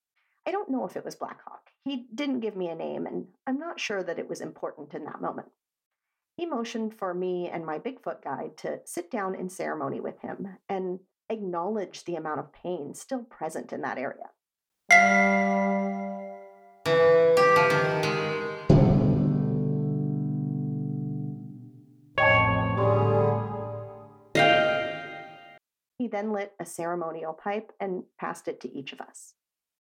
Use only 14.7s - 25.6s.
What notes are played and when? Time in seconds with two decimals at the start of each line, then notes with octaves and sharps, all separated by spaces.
14.91 G3 F5 B6 C7
16.86 E3
17.37 G4
17.56 F3
17.70 D#3
18.03 G#3
18.69 B2 D3 G3 A3
22.18 A1 F2 C#5 D#5 G5 A5
22.77 A2 D3 G3 G4 G#4 D5 C6
24.35 D#5 F5 G5